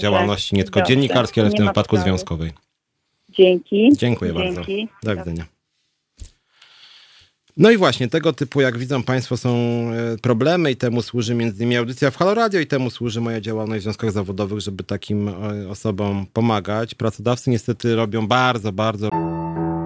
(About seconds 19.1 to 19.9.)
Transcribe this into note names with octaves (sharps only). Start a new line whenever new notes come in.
E2 A5
E2